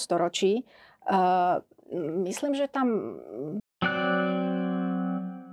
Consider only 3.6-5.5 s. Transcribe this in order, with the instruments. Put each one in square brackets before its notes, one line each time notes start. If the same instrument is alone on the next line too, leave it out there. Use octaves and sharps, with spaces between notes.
[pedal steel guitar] F#3 C4 D5 F#6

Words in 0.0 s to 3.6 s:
storočí. Uh, myslím, že tam